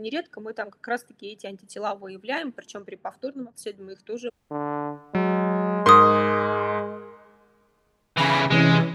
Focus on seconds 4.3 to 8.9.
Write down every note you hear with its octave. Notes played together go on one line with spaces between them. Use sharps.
D3
F#3 G#3
G#2 A#4 C6 D#6
C#3 E3 B5 A#6
C3 E3 G#3 C#4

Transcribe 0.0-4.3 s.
И нередко мы там как раз-таки эти антитела выявляем, причем при повторном обследовании их тоже